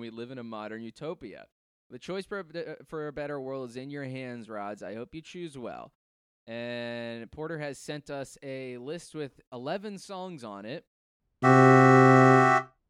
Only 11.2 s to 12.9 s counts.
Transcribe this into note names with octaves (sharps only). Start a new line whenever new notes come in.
C3 F#4 G4 E5